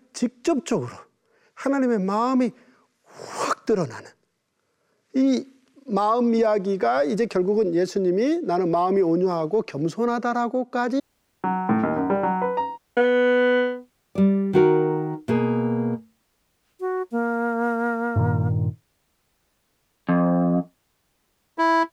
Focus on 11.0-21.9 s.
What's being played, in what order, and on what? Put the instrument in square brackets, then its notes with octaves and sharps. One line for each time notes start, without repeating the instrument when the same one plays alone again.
[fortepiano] F#3
A2
D#2
F#2
G3
F#3
B4
A#5
[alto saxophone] B3
[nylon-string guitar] G3 D5
D#3 F#4 A#4
B2 A#3 G#4
[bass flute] F#4
A#3
[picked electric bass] G2 A#2 D#3
[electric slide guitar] F2
[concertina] E4